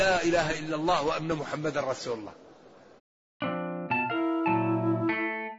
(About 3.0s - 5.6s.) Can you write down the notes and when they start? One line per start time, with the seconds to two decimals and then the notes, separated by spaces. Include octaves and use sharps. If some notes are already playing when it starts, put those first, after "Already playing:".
3.42 F3 C4 D4
3.90 B2 F4 A5
4.10 E4 A#4 F5
4.46 A#2 F#3 A5
5.09 A3